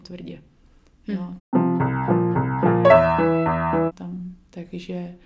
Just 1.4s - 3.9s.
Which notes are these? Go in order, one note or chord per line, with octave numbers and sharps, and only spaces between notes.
C3 F3
C2
A#2 F3
C2
A#2 F3
C#5
E2 E5
E3
E2
E3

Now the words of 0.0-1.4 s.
tvrdě. Jo, hmm.